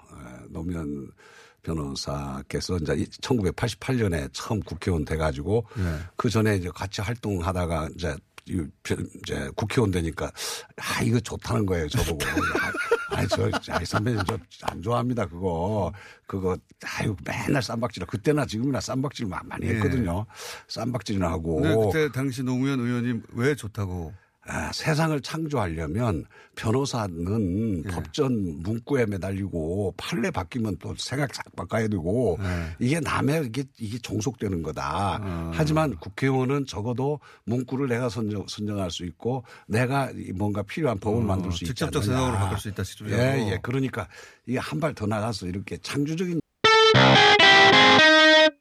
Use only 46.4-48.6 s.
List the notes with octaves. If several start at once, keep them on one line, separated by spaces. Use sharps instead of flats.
A4
C2
G#4 G5
E4 G4
C4 G#4
D#4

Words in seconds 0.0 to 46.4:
예, 노무현 변호사께서 이제 1988년에 처음 국회의원 돼가지고 네. 그 전에 이제 같이 활동하다가 이제 이제 국회의원 되니까 아 이거 좋다는 거예요 저보고. 아, 저, 아, 선배님 저안 좋아합니다 그거. 그거 아유 맨날 쌈박질 그때나 지금이나 쌈박질 많이 예. 했거든요. 쌈박질이나 하고. 그때 당시 노무현 의원님 왜 좋다고? 아, 세상을 창조하려면 변호사는 예. 법전 문구에 매달리고 판례 바뀌면 또 생각 싹 바꿔야 되고 예. 이게 남의 이게 이게 종속되는 거다. 어. 하지만 국회의원은 적어도 문구를 내가 선정, 선정할 수 있고 내가 이 뭔가 필요한 법을 어, 만들 수 있지 직접적. 세상으로 바꿀 수 있다, 직접적으로. 예, 예. 그러니까 이게 한발더 나가서 이렇게 창조적인